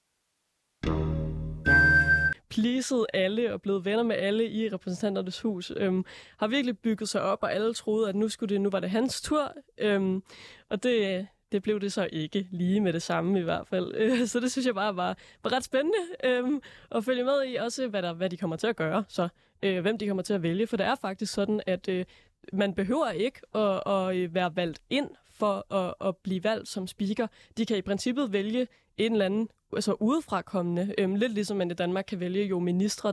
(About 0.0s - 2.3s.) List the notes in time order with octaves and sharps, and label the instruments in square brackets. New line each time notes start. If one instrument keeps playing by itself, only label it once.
[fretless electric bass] D#1 D#2
[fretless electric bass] D#2 C#3 [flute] G6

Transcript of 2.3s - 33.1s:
pleaset alle og blevet venner med alle i repræsentanternes hus. Øhm, har virkelig bygget sig op, og alle troede, at nu, skulle det, nu var det hans tur. Øhm, og det, det blev det så ikke lige med det samme i hvert fald. Øh, så det synes jeg bare var, var ret spændende øhm, at følge med i, også hvad, der, hvad de kommer til at gøre, så øh, hvem de kommer til at vælge. For det er faktisk sådan, at øh, man behøver ikke at, at øh, være valgt ind for at, at blive valgt som speaker. De kan i princippet vælge en eller anden altså udefrakommende, øhm, lidt ligesom man i Danmark kan vælge jo ministre,